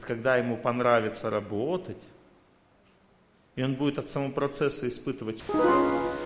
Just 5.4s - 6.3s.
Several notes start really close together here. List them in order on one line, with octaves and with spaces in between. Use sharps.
G#4 D#4 B4 F4 C#4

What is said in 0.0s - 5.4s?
когда ему понравится работать, и он будет от самого процесса испытывать